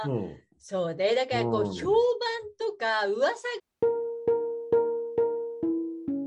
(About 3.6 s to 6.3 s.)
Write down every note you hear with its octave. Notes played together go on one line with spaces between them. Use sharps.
A#4
A#4
A#4
A#4
E4
C#4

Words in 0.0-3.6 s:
あーそう。そうね。だからこう、うん評判とか噂が